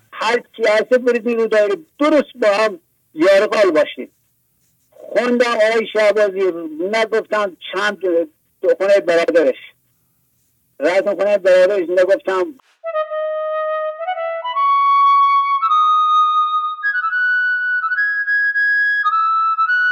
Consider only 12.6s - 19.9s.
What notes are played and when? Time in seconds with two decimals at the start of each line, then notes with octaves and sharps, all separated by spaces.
12.84 E5
12.93 D#5
13.10 D#5
13.98 E5
14.06 F#5
14.15 E5
14.43 B5
14.55 C#6
15.61 E6
15.69 D#6
16.83 G#6
16.93 F#6
17.02 E6
17.11 F#6
17.82 E6
17.89 F#6
17.96 G#6
18.25 G#6
18.54 G#6
19.04 D#6
19.11 E6
19.57 E6
19.67 F#6